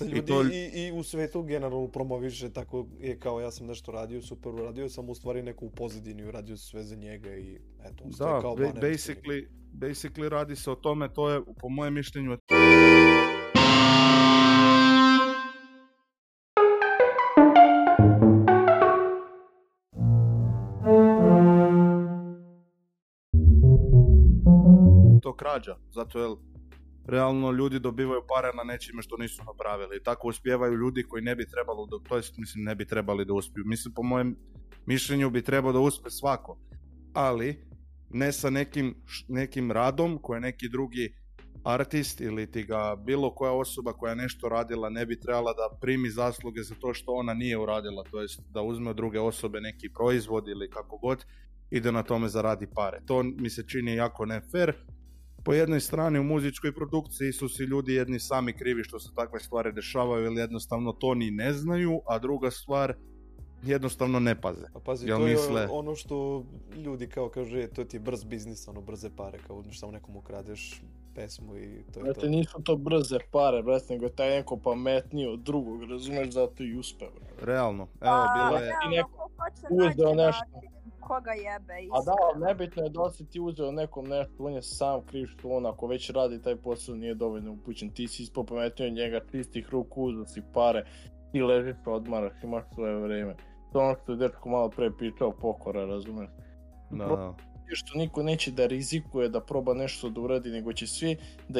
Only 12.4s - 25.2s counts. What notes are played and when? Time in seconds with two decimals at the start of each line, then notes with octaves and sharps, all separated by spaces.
12.51 E2 G4 A#4 B4 D5 D7
13.56 C4 A#5
16.57 G#4
16.82 G5
17.00 B4
17.19 B5
17.37 D4
17.56 F5
17.87 F4
17.99 G#2
18.22 A2
18.48 F#4
18.68 E5
18.82 F#4
19.95 A#1
20.39 G2
20.82 A3
21.21 F3
23.34 D#2
23.47 D2
23.63 C3
23.76 D1
23.93 B2
24.07 C#2
24.26 A#1
24.46 F3
24.65 F#3
24.86 F#2
25.03 A#2